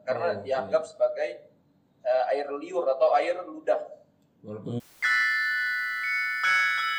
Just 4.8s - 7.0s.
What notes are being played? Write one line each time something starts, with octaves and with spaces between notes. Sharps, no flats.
E6 F#6 A6 B6 C7
C#7
E6 F#6 G#6 C#7 D7
E6 F#6